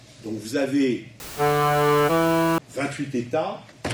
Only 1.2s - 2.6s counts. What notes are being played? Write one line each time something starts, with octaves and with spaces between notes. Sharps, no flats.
D3
E3